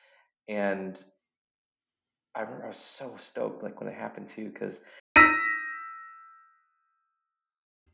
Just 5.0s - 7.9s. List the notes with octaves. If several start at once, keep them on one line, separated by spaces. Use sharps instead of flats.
E6 A#6 B6 D#7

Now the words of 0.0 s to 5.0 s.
And I remember I was so stoked like when it happened too, because